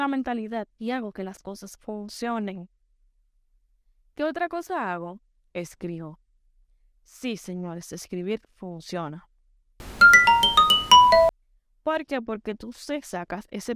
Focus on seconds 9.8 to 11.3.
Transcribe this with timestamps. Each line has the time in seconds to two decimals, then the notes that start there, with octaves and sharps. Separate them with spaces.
10.01 F6
10.13 B6
10.27 A#5
10.43 G7
10.57 D#6
10.70 F#7
10.91 B5
11.12 E5